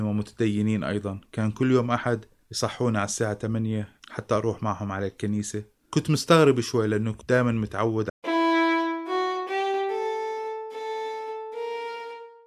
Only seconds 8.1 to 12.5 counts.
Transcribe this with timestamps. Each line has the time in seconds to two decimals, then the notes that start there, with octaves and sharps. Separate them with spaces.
8.24 E4
9.07 F#4
9.48 G4
9.90 A4
10.72 A4
11.54 A#4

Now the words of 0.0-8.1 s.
ومتدينين أيضا. كان كل يوم أحد يصحونا على الساعة 8 حتى أروح معهم على الكنيسة. كنت مستغرب شوي لأنه دائما متعود